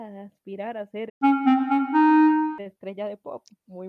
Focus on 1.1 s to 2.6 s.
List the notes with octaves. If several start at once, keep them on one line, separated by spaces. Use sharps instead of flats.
C#4
C4
C#4
D#4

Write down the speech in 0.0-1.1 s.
a aspirar a ser